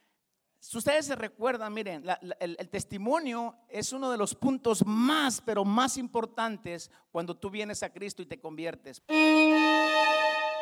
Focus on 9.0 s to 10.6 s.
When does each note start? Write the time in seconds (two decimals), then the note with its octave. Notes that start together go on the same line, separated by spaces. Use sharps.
9.10 D#4 D#7
9.53 D#5 A5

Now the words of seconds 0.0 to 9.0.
Si ustedes se recuerdan, miren, el, testimonio es uno de los puntos más, pero más importantes cuando tú vienes a Cristo y te conviertes.